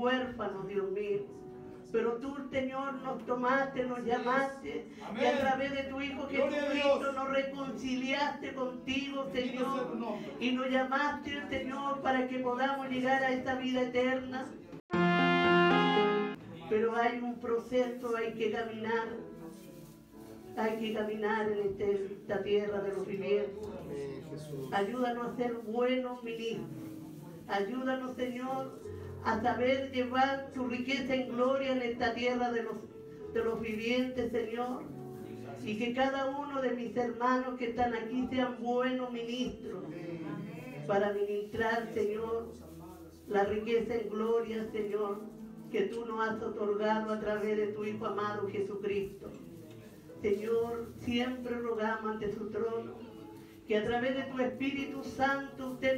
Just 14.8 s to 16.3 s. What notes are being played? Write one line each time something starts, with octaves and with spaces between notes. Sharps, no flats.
F3 F4
C4
F3
C4 G#4
G#3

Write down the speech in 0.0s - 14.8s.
huérfanos, Dios mío. Pero tú, Señor, nos tomaste, nos llamaste y a través de tu Hijo Jesucristo nos reconciliaste contigo, Señor. Y nos llamaste, Señor, para que podamos llegar a esta vida eterna.